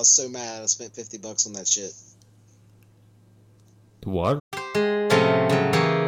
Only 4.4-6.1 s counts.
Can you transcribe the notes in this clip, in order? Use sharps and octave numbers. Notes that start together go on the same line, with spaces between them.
G4 C5
G#3
A2 C3 F3 A3 C4 C#4
C#3 F#3
E3 A#3 G4 G#4 C#5